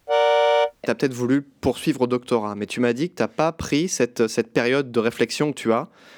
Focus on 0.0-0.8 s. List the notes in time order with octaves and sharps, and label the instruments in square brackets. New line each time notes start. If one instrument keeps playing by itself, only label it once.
[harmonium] A#4 D5 F#5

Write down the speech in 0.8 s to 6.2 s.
tu as peut-être voulu poursuivre au doctorat, mais tu m'as dit que tu n'as pas pris cette, cette période de réflexion que tu as